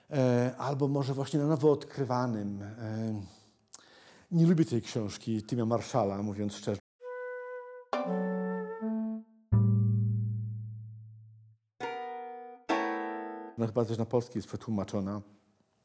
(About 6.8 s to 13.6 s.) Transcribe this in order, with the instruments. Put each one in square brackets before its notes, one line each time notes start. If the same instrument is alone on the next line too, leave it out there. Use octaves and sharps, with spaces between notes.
[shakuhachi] B4
[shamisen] B3 C4 D5 [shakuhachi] G5
[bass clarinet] F#3 [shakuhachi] A4
[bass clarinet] A3
[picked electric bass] A2 G3
[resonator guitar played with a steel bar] B3 A#4
A3 B3 E4 A#4 C#5 G5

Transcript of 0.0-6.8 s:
albo może właśnie na nowo odkrywanym. Nie lubię tej książki Timia Marszala, mówiąc szczerze.